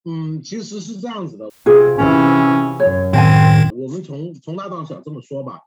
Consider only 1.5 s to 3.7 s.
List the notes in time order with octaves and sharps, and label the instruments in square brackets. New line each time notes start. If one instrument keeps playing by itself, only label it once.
[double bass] C3 [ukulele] F4 G#4
[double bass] C3 E3 [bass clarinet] C#4
[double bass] F#2 [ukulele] C#5
[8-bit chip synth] A2 D#3 [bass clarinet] C4 [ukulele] C5 G5 G#5